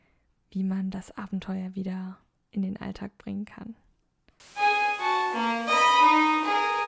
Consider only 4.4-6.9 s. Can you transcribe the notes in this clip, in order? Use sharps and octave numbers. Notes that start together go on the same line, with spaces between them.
G#4 G#5
F#4 A5
A#3
D#5 B5
D#4
G#4 A#4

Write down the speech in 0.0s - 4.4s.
wie man das Abenteuer wieder in den Alltag bringen kann.